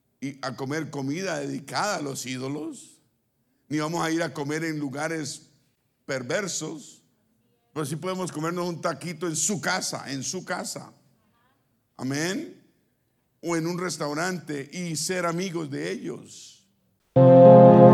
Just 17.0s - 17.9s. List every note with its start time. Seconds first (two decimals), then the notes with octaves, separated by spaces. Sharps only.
17.16 C3 F3
17.45 G#3
17.74 C3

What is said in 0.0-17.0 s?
a comer comida dedicada a los ídolos, ni vamos a ir a comer en lugares perversos pero sí podemos comernos un taquito en su casa, en su casa. Amén. O en un restaurante y ser amigos de ellos.